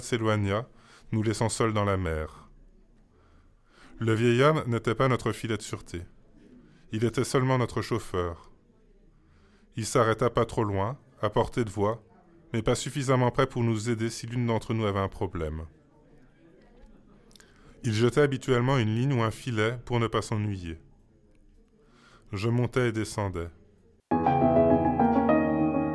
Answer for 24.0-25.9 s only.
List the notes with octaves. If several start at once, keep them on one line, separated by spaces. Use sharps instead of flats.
E2 G#5
C#3 G5
E2 E5
E2 E5
E2 G#5
E2 G#5
A#3 G5
C#4
D#3 D#5
D#3
D#3
C#4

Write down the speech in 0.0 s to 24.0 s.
s'éloigna, nous laissant seuls dans la mer. Le vieil homme n'était pas notre filet de sûreté. Il était seulement notre chauffeur. Il s'arrêta pas trop loin, à portée de voix, mais pas suffisamment près pour nous aider si l'une d'entre nous avait un problème. Il jetait habituellement une ligne ou un filet pour ne pas s'ennuyer. Je montais et descendais.